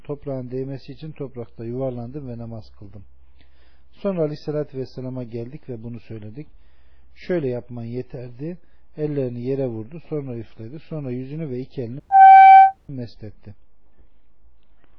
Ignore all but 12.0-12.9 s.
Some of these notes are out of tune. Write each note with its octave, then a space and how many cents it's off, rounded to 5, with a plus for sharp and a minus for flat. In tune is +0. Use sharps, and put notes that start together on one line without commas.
G5 -30